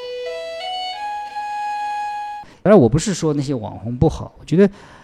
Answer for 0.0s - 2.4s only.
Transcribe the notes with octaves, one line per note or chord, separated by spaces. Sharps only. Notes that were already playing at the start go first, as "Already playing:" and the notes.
Already playing: B4
E5
F#5
G#5
G#5